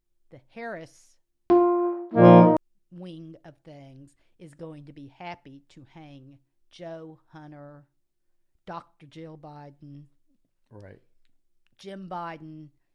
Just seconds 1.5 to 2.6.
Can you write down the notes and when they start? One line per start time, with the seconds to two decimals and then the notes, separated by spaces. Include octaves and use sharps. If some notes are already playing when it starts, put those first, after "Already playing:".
Already playing: F4
2.13 A#2 F3 A#3 D#4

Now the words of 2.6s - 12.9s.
wing of things is going to be happy to hang Joe Hunter, Dr. Jill Biden, right? Jim Biden,